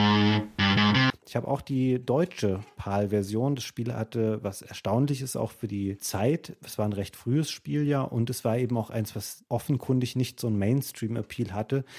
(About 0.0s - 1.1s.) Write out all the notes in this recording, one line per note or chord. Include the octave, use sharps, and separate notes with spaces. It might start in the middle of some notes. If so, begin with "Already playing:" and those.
Already playing: G#2
G2
G#2
C3